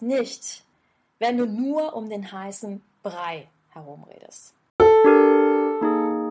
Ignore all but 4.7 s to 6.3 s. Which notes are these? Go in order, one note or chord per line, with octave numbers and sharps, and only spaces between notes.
A4
D4 G4 A#4
A#3 D#4 G#4